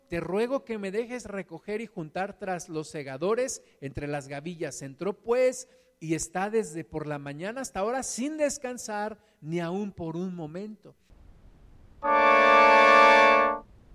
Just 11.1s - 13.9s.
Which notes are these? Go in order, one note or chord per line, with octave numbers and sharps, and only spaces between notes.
A3 A#3 D4 C#5 A5 D6